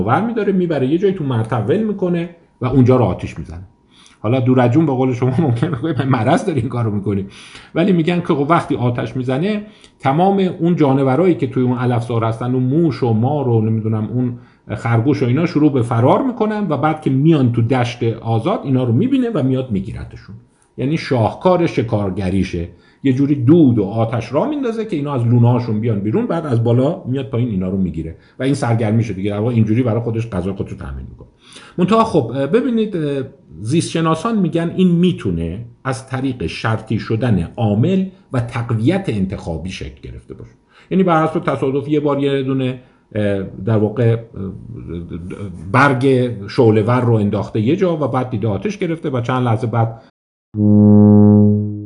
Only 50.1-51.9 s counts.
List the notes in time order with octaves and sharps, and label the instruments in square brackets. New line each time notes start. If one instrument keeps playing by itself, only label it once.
[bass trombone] G#2